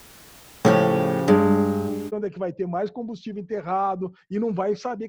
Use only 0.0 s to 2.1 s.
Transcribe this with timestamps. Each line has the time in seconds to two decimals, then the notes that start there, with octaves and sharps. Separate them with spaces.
0.65 A2 C#3 F3 G4
1.28 G2 G#3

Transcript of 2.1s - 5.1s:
onde é que vai ter mais combustível enterrado e não vai saber.